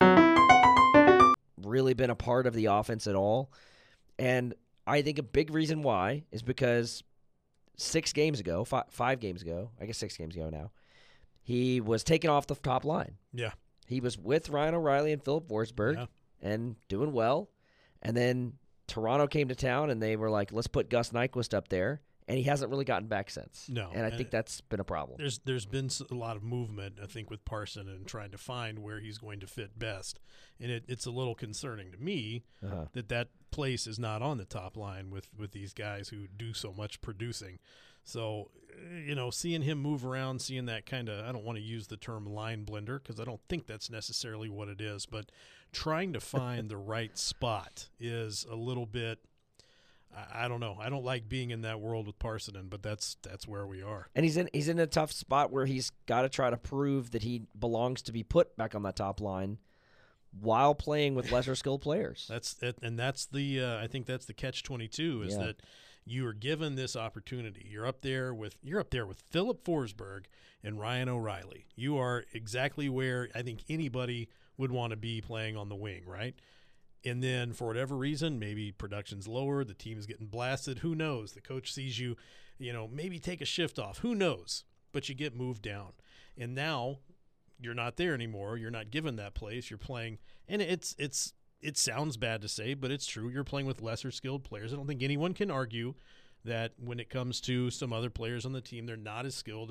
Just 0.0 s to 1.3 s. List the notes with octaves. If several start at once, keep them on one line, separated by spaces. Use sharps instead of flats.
F#3
E4
C6
F#5
B5
C6
D4
F#4
D6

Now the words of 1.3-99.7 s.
really been a part of the offense at all. And I think a big reason why is because six games ago, five, five games ago, I guess six games ago now, he was taken off the top line. Yeah. He was with Ryan O'Reilly and Filip Forsberg Yeah. and doing well. And then Toronto came to town and they were like, let's put Gus Nyquist up there. And he hasn't really gotten back since. No, And I and think that's been a problem. There's there's been a lot of movement, I think, with Parson and trying to find where he's going to fit best, and it, it's a little concerning to me Uh-huh. that that place is not on the top line with with these guys who do so much producing. So, eh, you know, seeing him move around, seeing that kind of I don't want to use the term line blender because I don't think that's necessarily what it is, but trying to find the right spot is a little bit. I I don't know. I don't like being in that world with Parssinen, but that's that's where we are. And he's in he's in a tough spot where he's got to try to prove that he belongs to be put back on that top line while playing with lesser skilled players. That's it, and that's the uh, I think that's the catch twenty two is Yeah. that you are given this opportunity. You're up there with you're up there with Filip Forsberg and Ryan O'Reilly. You are exactly where I think anybody would want to be playing on the wing, right? And then for whatever reason, maybe production's lower, the team is getting blasted. Who knows? The coach sees you, you know, maybe take a shift off. Who knows? But you get moved down, and now you're not there anymore. You're not given that place. You're playing, and it's it's it sounds bad to say, but it's true. You're playing with lesser skilled players. I don't think anyone can argue that when it comes to some other players on the team, they're not as skilled